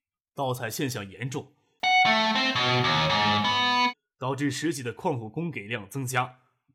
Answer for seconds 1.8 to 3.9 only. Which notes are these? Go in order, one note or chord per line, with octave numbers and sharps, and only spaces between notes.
F#5
A3
C4
B2
D#2
G#2
B3